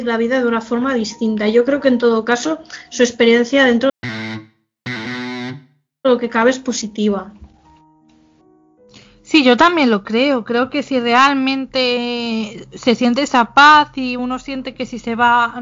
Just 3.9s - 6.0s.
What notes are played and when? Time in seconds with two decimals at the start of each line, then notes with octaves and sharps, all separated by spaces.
4.04 B2
4.09 A2
4.86 B2
4.96 A2
5.06 B2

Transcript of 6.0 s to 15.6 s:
de lo que cabe es positiva. Sí, yo también lo creo. Creo que si realmente se siente esa paz y uno siente que si se va